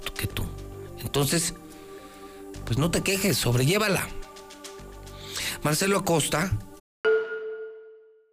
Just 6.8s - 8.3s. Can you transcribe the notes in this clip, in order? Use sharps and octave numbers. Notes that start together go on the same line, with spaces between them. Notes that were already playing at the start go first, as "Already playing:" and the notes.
A4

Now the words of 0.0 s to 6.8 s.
que tú. Entonces, pues no te quejes, sobrellévala. Marcelo Acosta